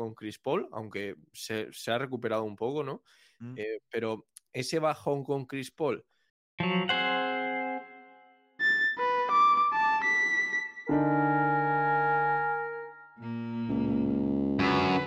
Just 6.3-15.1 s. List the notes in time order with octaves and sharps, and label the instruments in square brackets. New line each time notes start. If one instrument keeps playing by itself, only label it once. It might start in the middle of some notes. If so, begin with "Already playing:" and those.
[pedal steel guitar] F3 F#3
C4 G#4 C5 F#5
[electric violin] A6
B4
D6
A5
B6
[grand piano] D3 D4 D#4 [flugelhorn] A#4 [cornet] G#5
[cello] A#2 A#3
[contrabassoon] C#2
[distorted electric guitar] F#2 [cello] D3 B4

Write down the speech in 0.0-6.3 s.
con Chris Paul, aunque se, ha recuperado un poco, ¿no? Mm. Eh, pero ese bajón con Chris Paul,